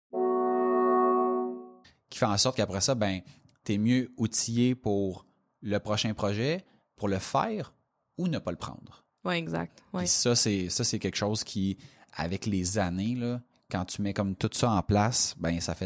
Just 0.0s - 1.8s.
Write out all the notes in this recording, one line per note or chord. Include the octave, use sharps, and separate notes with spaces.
F#3 A3 B3 F#4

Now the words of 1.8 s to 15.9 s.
qui fait en sorte qu'après ça, ben, t'es mieux outillé pour le prochain projet, pour le faire ou ne pas le prendre. ouais exact ouais Puis ça, c'est ça, c'est quelque chose qui, avec les années, là, quand tu mets comme tout ça en place, ben ça fait